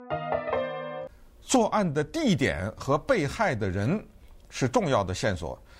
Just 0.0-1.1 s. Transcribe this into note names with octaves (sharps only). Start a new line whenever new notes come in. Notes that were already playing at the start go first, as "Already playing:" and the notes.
Already playing: B3
D#3 D#5 F5
D5 E5
D#5
B3 C5 D5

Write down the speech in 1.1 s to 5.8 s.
作案的地点和被害的人是重要的线索。